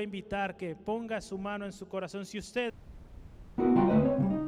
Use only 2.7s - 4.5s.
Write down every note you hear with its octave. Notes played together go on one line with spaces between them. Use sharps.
B3 E4 F#4 A#4
C#3 G3 F4 F#4 G5 A#5
D2 A3 B4 C5 D#5
C4 C#5
C#3 E3 G3
D#4